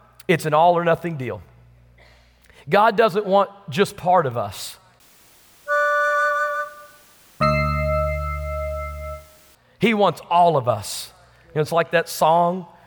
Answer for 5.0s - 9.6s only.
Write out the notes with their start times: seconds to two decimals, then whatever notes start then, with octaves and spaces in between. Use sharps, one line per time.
5.67 D5 D6 F#6
7.40 D2 D#5 E6 C7